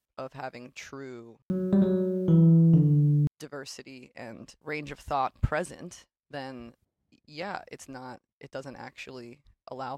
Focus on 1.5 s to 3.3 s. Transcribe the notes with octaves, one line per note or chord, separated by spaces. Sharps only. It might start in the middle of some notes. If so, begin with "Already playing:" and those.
Already playing: F#3
G3
F#3
E3
D3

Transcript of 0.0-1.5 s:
of having true